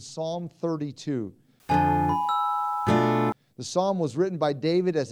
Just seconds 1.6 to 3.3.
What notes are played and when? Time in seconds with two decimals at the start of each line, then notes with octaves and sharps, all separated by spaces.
1.69 F2 D3 F3 G#5
2.09 B5
2.29 E6
2.87 B2 A3 D4 F4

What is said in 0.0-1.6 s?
Psalm 32.